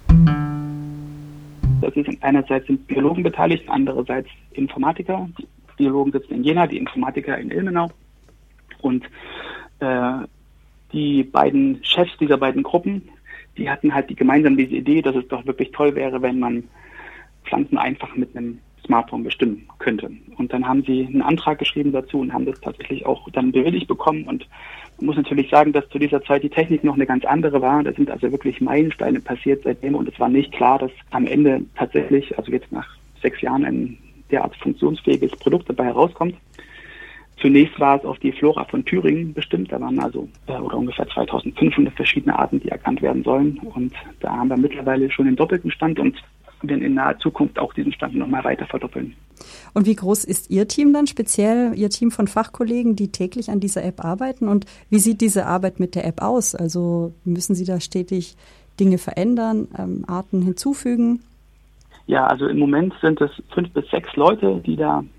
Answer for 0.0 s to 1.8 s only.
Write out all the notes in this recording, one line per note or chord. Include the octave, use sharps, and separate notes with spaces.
E3
D3
C3